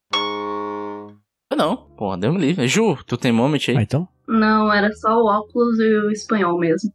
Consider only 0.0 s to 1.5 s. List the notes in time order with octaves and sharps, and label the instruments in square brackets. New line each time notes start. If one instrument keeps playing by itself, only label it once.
[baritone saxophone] G#2 [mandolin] C#6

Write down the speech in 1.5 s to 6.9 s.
eu não. Porra, deu me livre. Ju, tu tem moment aí? Ah, então? não, era só o óculos e o espanhol mesmo.